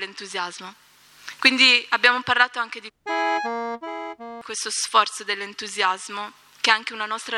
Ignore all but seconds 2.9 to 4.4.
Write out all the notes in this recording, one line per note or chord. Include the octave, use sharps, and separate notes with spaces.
E4 G#4 G#5
A#3
E4 G#4
A#3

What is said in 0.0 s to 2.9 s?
l'entusiasmo. Quindi abbiamo parlato anche di